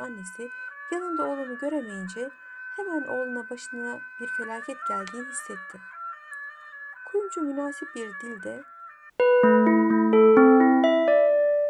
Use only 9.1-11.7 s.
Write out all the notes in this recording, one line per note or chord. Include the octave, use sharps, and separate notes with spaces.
B4
A3
E4
A3
A4
C4
E4
E5
D5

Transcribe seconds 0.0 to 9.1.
annesi yanında oğlunu göremeyince hemen oğluna başına bir felaket geldiğini hissetti. Kuyumcu münasip bir dilde